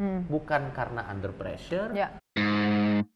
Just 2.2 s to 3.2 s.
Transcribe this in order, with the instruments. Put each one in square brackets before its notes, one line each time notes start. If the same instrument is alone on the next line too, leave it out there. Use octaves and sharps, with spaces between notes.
[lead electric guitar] G#2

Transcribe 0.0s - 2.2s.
bukan karena under pressure, Ya.